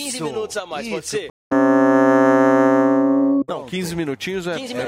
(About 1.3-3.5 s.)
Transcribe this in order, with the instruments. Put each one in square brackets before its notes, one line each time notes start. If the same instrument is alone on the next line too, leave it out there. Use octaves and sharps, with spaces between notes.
[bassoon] C3 [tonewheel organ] C#4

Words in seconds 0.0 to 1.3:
15, Isso, minutos a mais, pode isso, ser?